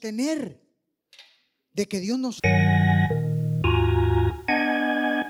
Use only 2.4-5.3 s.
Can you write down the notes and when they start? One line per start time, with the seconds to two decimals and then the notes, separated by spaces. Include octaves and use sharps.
2.44 G2 D#3 F#3 F#5 G#5 A#6
3.10 A#2 D#3
3.64 D#2 G#2 F4 F#4 G#5 A#5
4.48 B3 D4 D#5 F#5 G#5 G#6